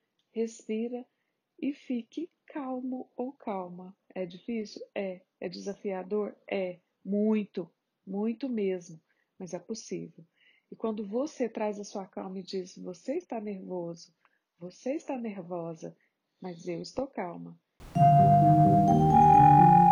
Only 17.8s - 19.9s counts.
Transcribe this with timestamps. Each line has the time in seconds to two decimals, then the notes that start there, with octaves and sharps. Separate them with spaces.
17.95 G1 F5
18.18 G2
18.42 D#3
18.65 G2
18.87 D#2 G5
18.98 G5
19.10 D#2 G#5
19.22 G5
19.34 D3 G#5
19.57 F3